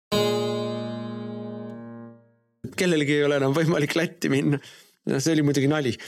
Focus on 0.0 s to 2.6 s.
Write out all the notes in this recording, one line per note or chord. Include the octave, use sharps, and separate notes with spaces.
A#2 G#3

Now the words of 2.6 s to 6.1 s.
et kellelgi ei ole enam võimalik Lätti minna. no see oli muidugi nali,